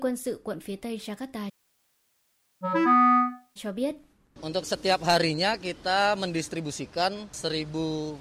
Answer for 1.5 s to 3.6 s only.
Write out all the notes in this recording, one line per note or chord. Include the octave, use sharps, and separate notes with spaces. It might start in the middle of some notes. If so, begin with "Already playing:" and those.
F#3
E4
B3